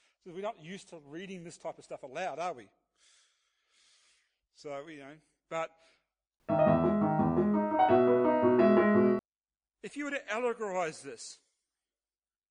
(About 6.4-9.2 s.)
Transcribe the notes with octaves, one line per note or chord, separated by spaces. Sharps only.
D#3 E5
D#5
E2 E5
G#3
D#3
E2
G#3
D#4
D#4
F#5
B2 E5
B3
D#4
B2
G#3 E5
G#3
B2